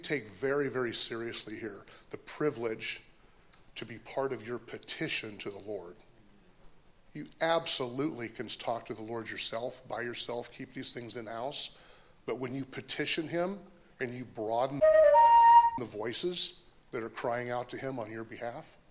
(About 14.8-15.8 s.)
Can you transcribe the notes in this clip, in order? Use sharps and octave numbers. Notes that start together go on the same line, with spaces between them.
D#5
D#5
D5
A#5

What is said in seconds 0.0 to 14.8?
take very, very seriously here the privilege to be part of your petition to the Lord. You absolutely can talk to the Lord yourself, by yourself, keep these things in house. But when you petition Him and you broaden